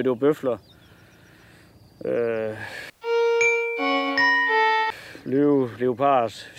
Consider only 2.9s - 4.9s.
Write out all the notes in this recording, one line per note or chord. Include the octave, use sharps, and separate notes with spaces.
A#4
D7
C#4 F#5
B5 A#6
A4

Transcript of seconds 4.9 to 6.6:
løve, leopard, vi